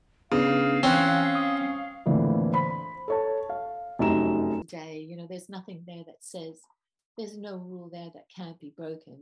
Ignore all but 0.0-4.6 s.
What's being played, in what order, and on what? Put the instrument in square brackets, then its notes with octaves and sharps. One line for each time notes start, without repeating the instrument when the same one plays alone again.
[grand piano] C#3 [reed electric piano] B3 D4 [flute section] F5
[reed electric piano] E3 G#5 F#6 [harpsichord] C4 [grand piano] C#4
[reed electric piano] D#6
[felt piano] F2 A2 D3 E3 A#3
C5 B5
A4 C#5 A5
F5
F1 F#2 D#4 G4 A#5 E7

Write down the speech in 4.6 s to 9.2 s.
a day. You know, there's nothing there that says there's no rule there that can't be broken.